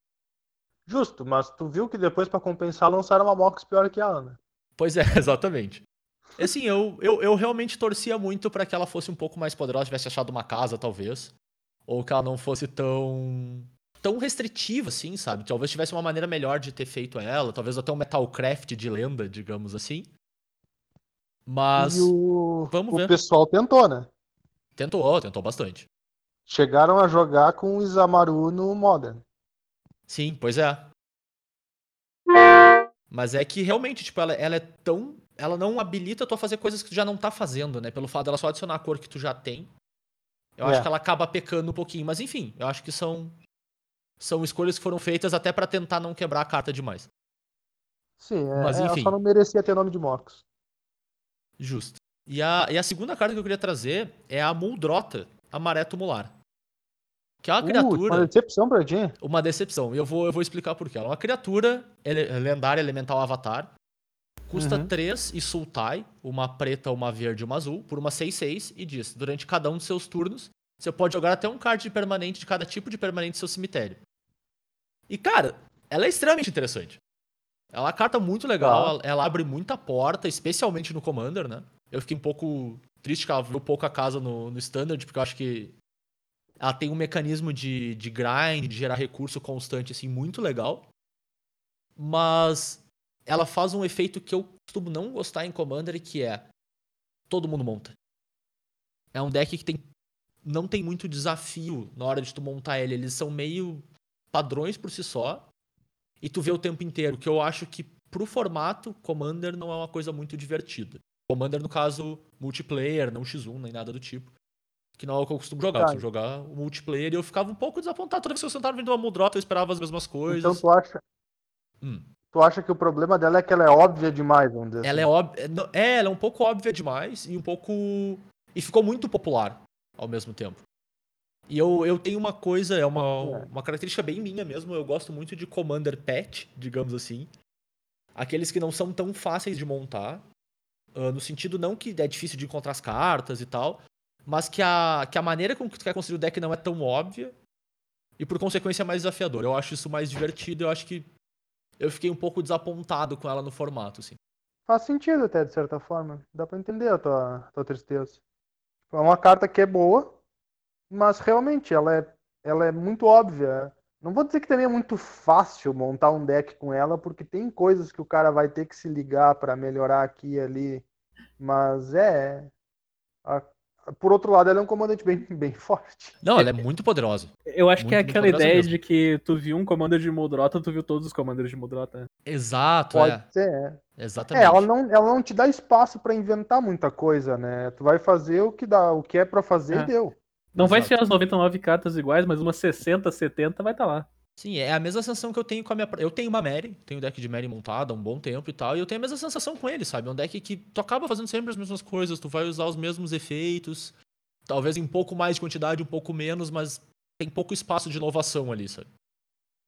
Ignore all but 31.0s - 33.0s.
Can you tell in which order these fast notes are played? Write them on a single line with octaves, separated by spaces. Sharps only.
F4 G4 A#3